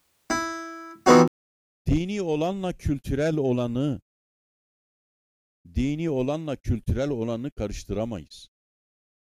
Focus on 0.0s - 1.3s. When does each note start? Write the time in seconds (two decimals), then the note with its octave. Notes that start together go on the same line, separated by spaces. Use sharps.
0.30 E4
1.06 E3 F3 B3 C4 D#4 F#4